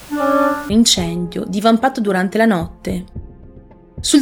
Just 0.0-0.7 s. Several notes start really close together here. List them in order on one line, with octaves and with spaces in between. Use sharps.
D4 D5 C#4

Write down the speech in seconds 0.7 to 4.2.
incendio divampato durante la notte. Sul